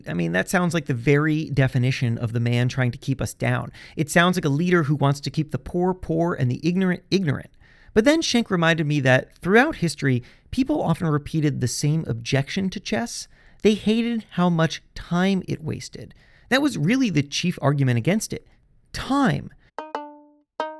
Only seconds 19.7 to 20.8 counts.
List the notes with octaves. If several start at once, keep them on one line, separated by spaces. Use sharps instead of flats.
D#4
D4
D#4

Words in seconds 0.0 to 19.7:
I mean, that sounds like the very definition of the man trying to keep us down. It sounds like a leader who wants to keep the poor poor and the ignorant ignorant. But then Shenk reminded me that throughout history, people often repeated the same objection to chess they hated how much time it wasted. That was really the chief argument against it. Time.